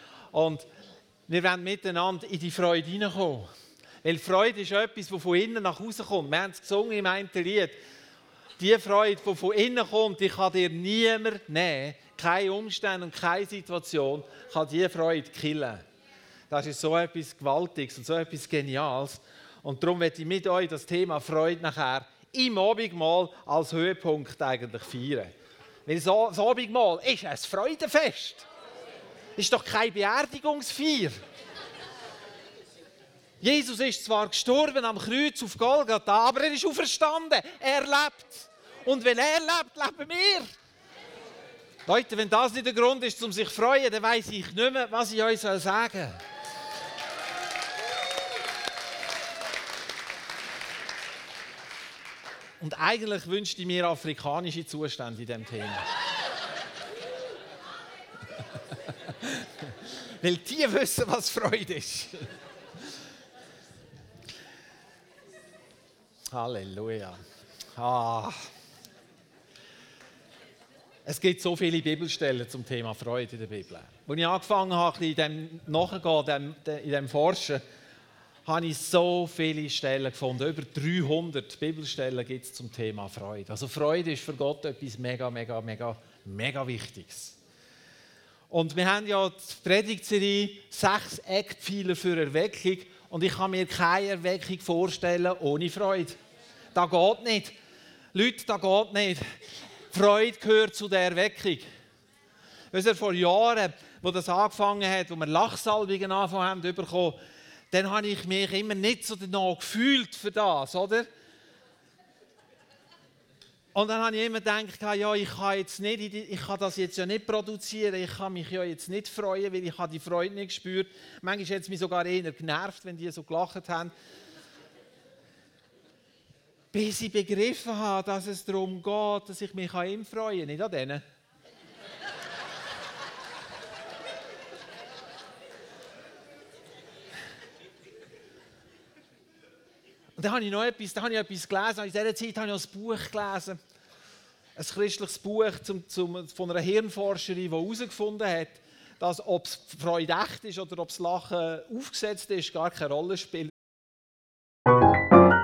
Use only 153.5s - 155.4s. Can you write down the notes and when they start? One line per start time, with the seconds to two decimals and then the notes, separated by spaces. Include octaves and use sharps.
154.66 B2 B4 B5 C#6
154.81 F#1 E2 G5 G#5
154.94 B6
155.11 F#2 C4 F4 D5 D6
155.30 A#5 F6 F#6